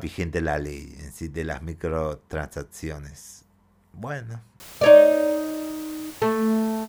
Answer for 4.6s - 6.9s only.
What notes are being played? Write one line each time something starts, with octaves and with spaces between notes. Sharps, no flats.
D#4 C#5 D5
A3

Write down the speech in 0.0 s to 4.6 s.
vigente la ley en sí de las microtransacciones. Bueno,